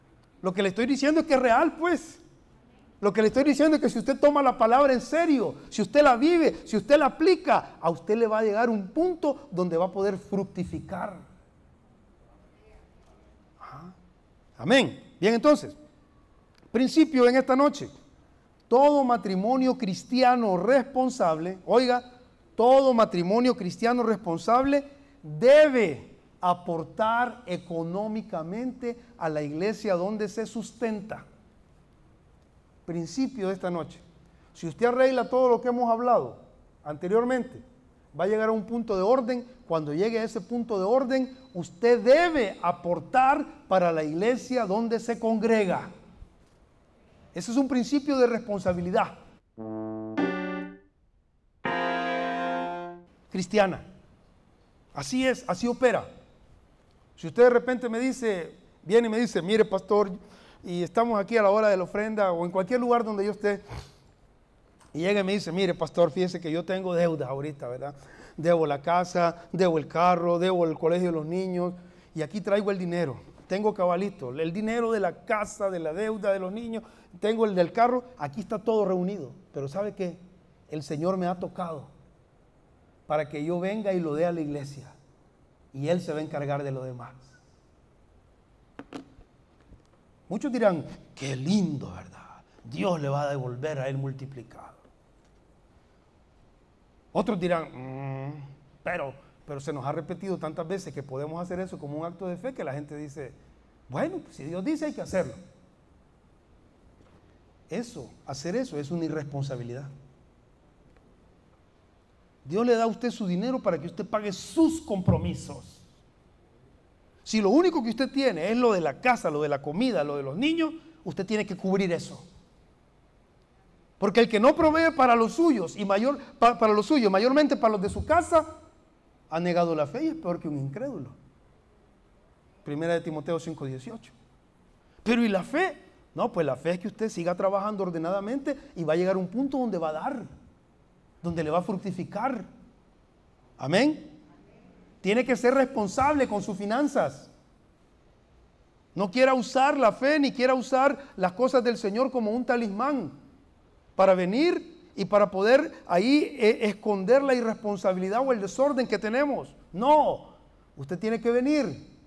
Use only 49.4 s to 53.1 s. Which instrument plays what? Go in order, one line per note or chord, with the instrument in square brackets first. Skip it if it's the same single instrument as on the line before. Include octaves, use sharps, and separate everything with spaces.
[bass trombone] A2
[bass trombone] F#3 [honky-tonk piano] D4 G4
[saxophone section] F3 [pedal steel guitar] C4 G#4 A#4 [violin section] E4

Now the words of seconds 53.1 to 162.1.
cristiana. Así es, así opera. Si usted de repente me dice, viene y me dice, mire pastor, y estamos aquí a la hora de la ofrenda o en cualquier lugar donde yo esté, y llega y me dice, mire, pastor, fíjese que yo tengo deudas ahorita, ¿verdad? Debo la casa, debo el carro, debo el colegio de los niños, y aquí traigo el dinero. Tengo cabalito, el dinero de la casa, de la deuda de los niños, tengo el del carro, aquí está todo reunido. Pero ¿sabe qué? El Señor me ha tocado para que yo venga y lo dé a la iglesia. Y Él se va a encargar de lo demás. Muchos dirán, qué lindo, ¿verdad? Dios le va a devolver a Él multiplicado. Otros dirán, mm, pero, pero se nos ha repetido tantas veces que podemos hacer eso como un acto de fe que la gente dice, bueno, si Dios dice hay que hacerlo. Eso, hacer eso es una irresponsabilidad. Dios le da a usted su dinero para que usted pague sus compromisos. Si lo único que usted tiene es lo de la casa, lo de la comida, lo de los niños, usted tiene que cubrir eso. Porque el que no provee para los suyos y mayor para, los suyos, mayormente para los de su casa, ha negado la fe y es peor que un incrédulo. Primera de Timoteo 5:18. Pero ¿y la fe? No, pues la fe es que usted siga trabajando ordenadamente y va a llegar a un punto donde va a dar, donde le va a fructificar. Amén. Tiene que ser responsable con sus finanzas. No quiera usar la fe ni quiera usar las cosas del Señor como un talismán para venir y para poder ahí eh, esconder la irresponsabilidad o el desorden que tenemos. No, usted tiene que venir